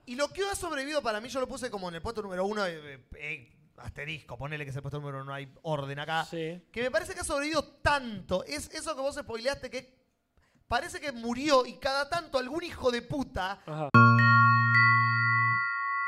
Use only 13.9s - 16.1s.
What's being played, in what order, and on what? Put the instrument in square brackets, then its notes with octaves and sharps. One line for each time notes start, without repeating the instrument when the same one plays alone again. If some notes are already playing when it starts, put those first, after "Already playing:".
[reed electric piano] A#2 [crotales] C#6 F6
[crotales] A#6
B6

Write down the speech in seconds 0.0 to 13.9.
Y lo que ha sobrevivido para mí, yo lo puse como en el puesto número uno, eh, eh, eh, asterisco, ponele que es el puesto número uno, no hay orden acá. Sí. Que me parece que ha sobrevivido tanto. Es eso que vos spoileaste que parece que murió y cada tanto algún hijo de puta Ajá.